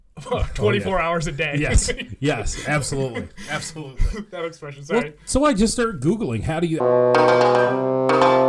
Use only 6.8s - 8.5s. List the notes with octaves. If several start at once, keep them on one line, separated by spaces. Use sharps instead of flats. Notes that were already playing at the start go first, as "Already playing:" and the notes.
Already playing: B2 F3
D#3
F3
G#3
G3
C3
D#3
F3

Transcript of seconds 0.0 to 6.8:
24 hours a day. Yes, yes, absolutely, absolutely. that expression, Well, so I just started Googling how do you.